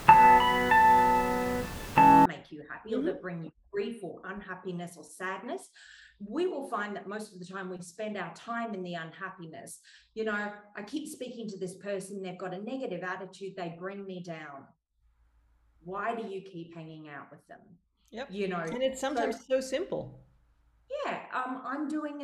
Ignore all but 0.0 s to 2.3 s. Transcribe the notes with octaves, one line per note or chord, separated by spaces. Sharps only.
F#3 B3 A5
B5
A5
E3 G#3 C#4 A5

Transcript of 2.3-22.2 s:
make you happy mm-hmm. or that bring you grief or unhappiness or sadness? We will find that most of the time we spend our time in the unhappiness. You know, I keep speaking to this person, they've got a negative attitude, they bring me down. Why do you keep hanging out with them? Yep. You know, and it's sometimes so, so simple. Yeah, um, I'm doing